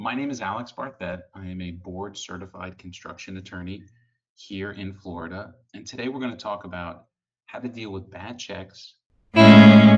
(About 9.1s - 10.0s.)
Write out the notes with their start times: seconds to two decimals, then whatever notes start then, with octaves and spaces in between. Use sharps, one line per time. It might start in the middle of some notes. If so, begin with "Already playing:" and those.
9.36 A2 G#3 C#4 E4